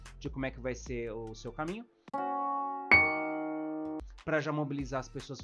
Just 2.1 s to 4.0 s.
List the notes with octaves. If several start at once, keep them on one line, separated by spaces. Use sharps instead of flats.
C#4 F#4
D#3 D6 C#7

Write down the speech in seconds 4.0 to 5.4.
para já mobilizar as pessoas.